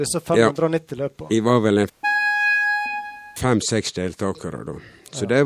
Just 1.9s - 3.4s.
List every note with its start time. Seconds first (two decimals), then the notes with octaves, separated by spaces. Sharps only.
2.04 G#5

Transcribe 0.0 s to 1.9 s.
disse 590 løpene? Vi var vel en